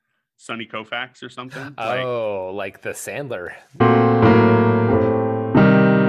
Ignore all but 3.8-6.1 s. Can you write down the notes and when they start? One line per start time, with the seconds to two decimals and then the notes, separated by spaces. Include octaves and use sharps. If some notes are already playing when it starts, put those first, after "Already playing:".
Already playing: A#2 A3 C4 F#4 C5
4.22 A2 F#3 A#3
4.89 A2 A3 C4 G4
5.55 C3 D#3 G3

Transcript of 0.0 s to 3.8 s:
Sonny Koufax or something? Oh, like, the Sandler